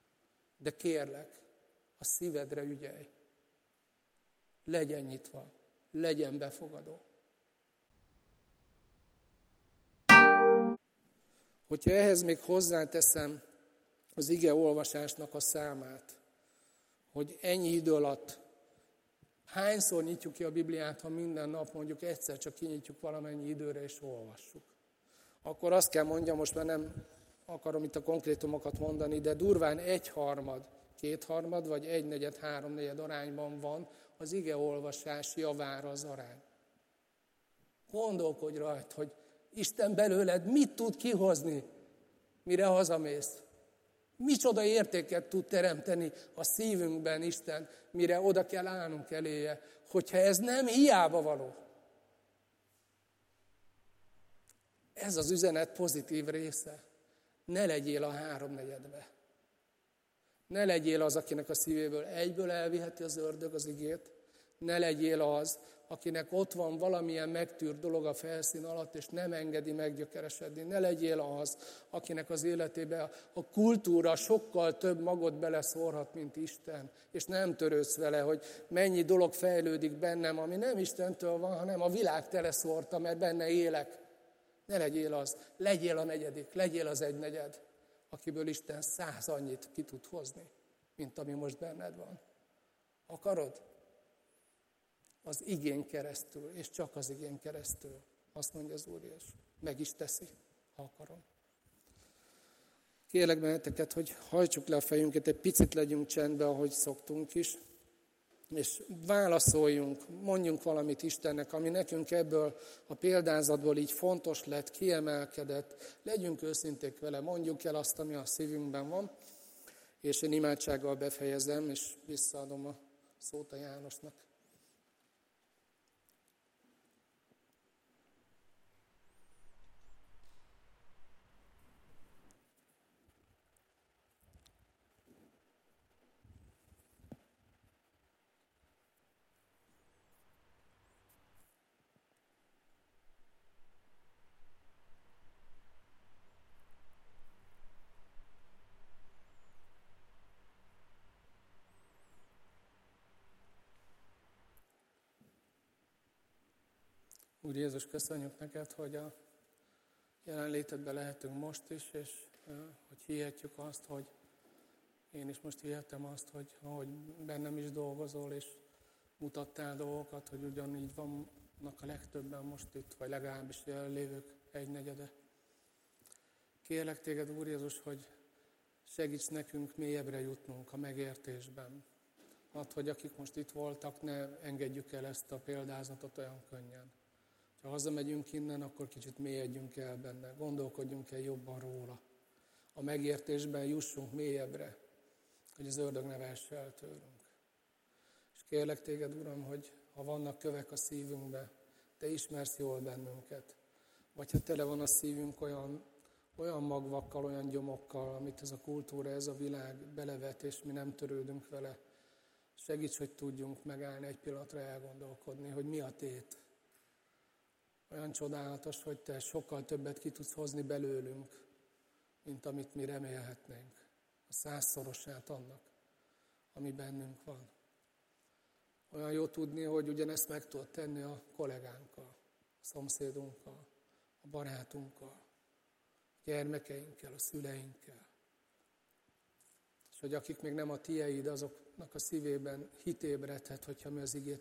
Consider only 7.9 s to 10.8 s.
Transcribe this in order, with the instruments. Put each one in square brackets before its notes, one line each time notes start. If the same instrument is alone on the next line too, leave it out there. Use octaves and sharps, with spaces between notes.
[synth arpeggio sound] G3 A#3 [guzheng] G4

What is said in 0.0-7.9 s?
De kérlek, a szívedre ügyelj legyen nyitva, legyen befogadó.